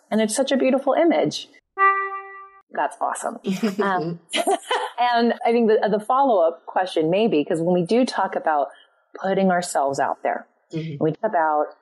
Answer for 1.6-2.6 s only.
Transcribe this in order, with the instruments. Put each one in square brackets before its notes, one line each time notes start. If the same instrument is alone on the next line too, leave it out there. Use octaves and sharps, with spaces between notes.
[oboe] G4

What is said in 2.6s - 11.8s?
That's awesome. um, and I think the, the follow up question maybe, because when we do talk about putting ourselves out there, mm-hmm. we talk about